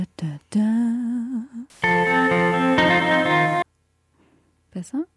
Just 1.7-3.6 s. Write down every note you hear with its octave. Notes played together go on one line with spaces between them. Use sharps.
F3 A4
C4
F3
C4
F3 D#4
F4
C4 D#4
D#3 F4